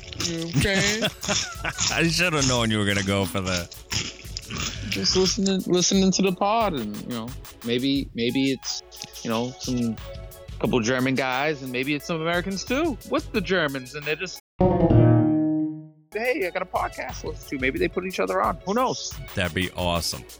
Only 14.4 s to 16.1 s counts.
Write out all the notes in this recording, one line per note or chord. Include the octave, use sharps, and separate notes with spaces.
F#3
F3
E3
A#2 D#3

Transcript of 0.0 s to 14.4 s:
You know I'm? I should have known you were gonna go for that. just listening listening to the pod and you know maybe maybe it's you know some couple german guys and maybe it's some americans too with the germans and they're just